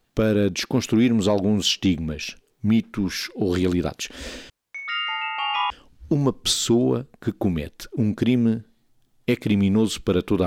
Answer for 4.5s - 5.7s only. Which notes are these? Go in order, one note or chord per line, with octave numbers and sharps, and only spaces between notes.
C#7
D#6 F6 A#6 C7 F7
A5 C7
E7
G#5 C#6 F7
B5 D6 B6 D#7